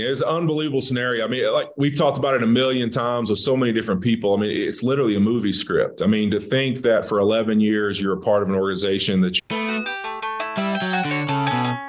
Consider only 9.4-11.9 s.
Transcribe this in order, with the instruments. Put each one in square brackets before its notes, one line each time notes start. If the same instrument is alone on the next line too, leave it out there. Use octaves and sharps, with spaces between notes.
[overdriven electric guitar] A3 [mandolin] B3
[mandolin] F#4
G4
A3
A3
E4
[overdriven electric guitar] G3 [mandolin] E5
[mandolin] G5
[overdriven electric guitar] F#3
[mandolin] F#4
[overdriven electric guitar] D3
[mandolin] C#5
[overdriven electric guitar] C#3 [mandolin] A4
[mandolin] C#4
[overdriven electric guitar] B2
[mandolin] C#4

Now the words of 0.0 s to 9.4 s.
It's an unbelievable scenario. I mean, like we've talked about it a million times with so many different people. I mean, it's literally a movie script. I mean, to think that for 11 years you're a part of an organization that